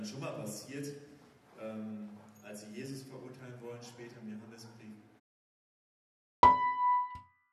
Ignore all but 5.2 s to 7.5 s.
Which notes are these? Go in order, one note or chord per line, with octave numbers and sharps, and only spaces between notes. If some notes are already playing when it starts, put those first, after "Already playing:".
B5